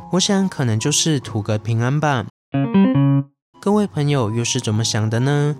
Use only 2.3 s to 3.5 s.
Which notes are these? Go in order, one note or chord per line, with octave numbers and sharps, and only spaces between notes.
C#3
A#3
G3
C4
C#3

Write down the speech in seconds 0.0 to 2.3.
我想可能就是图个平安吧。